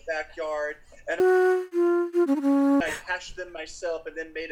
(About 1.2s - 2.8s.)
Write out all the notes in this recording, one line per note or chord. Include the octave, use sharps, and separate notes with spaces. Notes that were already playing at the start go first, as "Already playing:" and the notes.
Already playing: F#4
F4
F4
C#4
D#4
C#4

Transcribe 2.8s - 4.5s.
I hashed them myself and then made